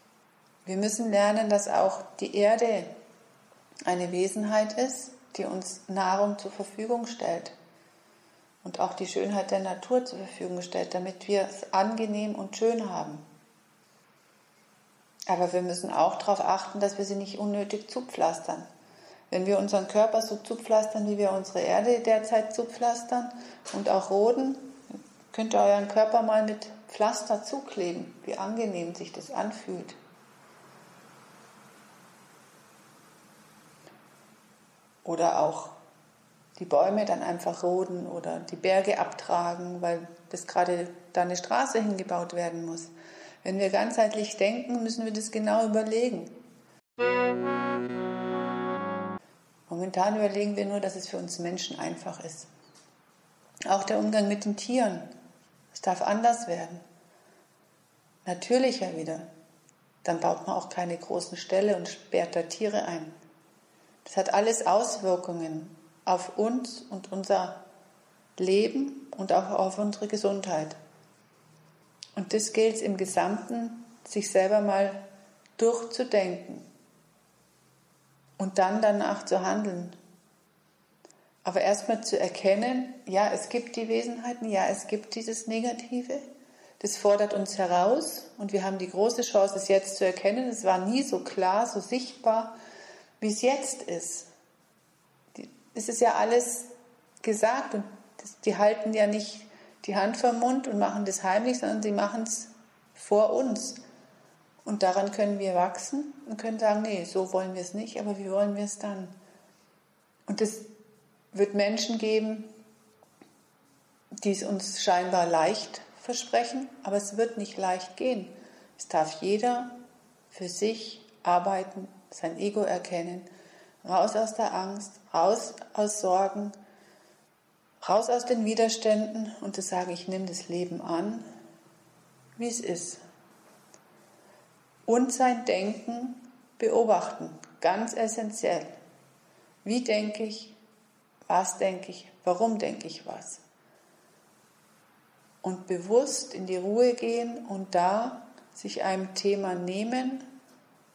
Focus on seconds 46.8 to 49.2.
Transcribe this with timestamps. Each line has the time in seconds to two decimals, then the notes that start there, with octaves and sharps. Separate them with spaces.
46.99 B2 F#3 B3
47.43 C#4
47.87 B2 F#3
48.31 C#4
48.75 G#2 F#3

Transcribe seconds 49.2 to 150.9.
Momentan überlegen wir nur, dass es für uns Menschen einfach ist. Auch der Umgang mit den Tieren. Es darf anders werden. Natürlicher wieder. Dann baut man auch keine großen Ställe und sperrt da Tiere ein. Das hat alles Auswirkungen auf uns und unser Leben und auch auf unsere Gesundheit. Und das gilt es im Gesamten, sich selber mal durchzudenken und dann danach zu handeln. Aber erstmal zu erkennen, ja, es gibt die Wesenheiten, ja, es gibt dieses Negative. Das fordert uns heraus und wir haben die große Chance, es jetzt zu erkennen. Es war nie so klar, so sichtbar, wie es jetzt ist. Es ist ja alles gesagt und die halten ja nicht die Hand vom Mund und machen das heimlich, sondern sie machen es vor uns. Und daran können wir wachsen und können sagen, nee, so wollen wir es nicht, aber wie wollen wir es dann? Und es wird Menschen geben, die es uns scheinbar leicht versprechen, aber es wird nicht leicht gehen. Es darf jeder für sich arbeiten, sein Ego erkennen, raus aus der Angst, raus aus Sorgen, raus aus den Widerständen und zu sagen, ich nehme das Leben an, wie es ist und sein Denken beobachten, ganz essentiell. Wie denke ich? Was denke ich? Warum denke ich was? Und bewusst in die Ruhe gehen und da sich einem Thema nehmen